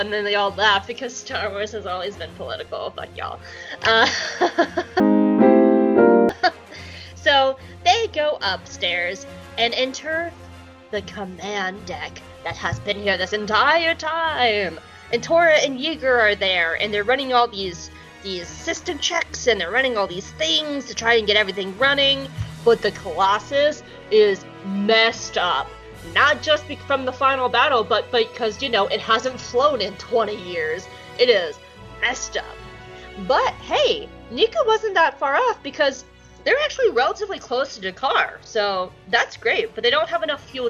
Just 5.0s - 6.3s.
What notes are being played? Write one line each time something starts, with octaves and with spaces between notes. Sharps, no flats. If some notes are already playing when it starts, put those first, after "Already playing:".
Already playing: G#3 C4 D#4
A3 C4 E4 G4 C5
G3 A#3 D4 F4 A#4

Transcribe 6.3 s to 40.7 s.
so they go upstairs and enter the command deck that has been here this entire time. And Torra and Yeager are there, and they're running all these these system checks, and they're running all these things to try and get everything running. But the Colossus is messed up. Not just from the final battle, but because, you know, it hasn't flown in 20 years. It is messed up. But hey, Neeku wasn't that far off because they're actually relatively close to D'Qar, so that's great, but they don't have enough fuel